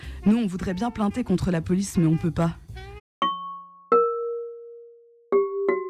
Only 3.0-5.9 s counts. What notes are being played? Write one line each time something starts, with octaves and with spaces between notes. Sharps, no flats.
C#6
A#4
G4
F#4